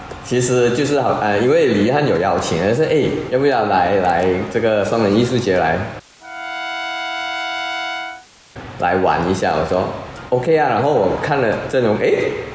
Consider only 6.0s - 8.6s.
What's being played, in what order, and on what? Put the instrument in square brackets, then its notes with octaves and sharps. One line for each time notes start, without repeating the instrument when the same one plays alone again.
[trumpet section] E4 F5 F#5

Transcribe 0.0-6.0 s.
其实就是好呃，因为李汉有邀请，但是哎，要不要来来这个双人艺术节来